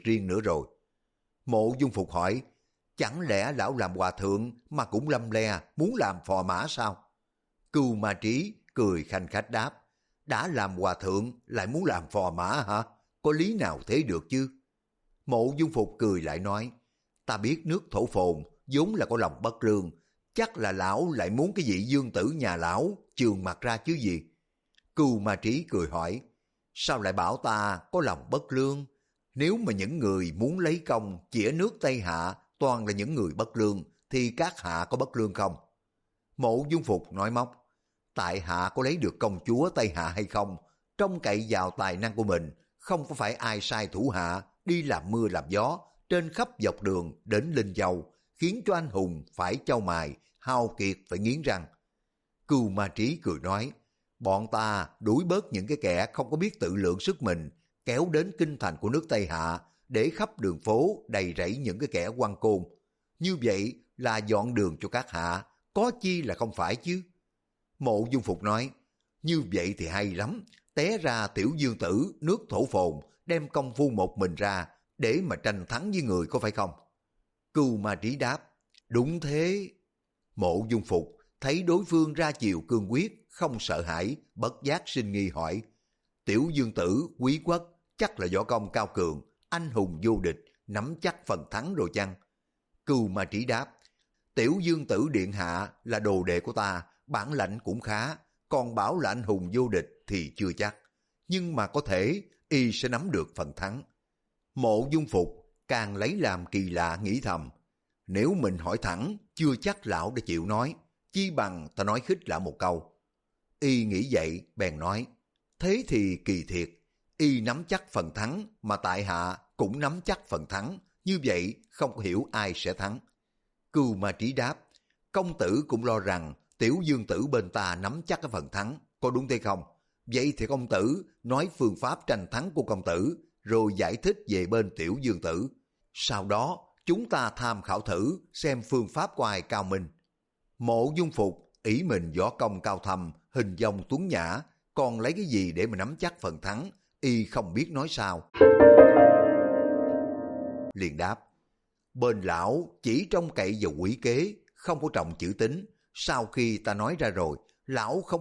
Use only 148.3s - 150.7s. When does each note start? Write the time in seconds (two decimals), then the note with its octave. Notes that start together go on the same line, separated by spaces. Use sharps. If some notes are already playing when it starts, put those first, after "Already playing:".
148.41 A4 C5
148.60 A#4 D5
148.78 C5 D#5
148.96 D5 F5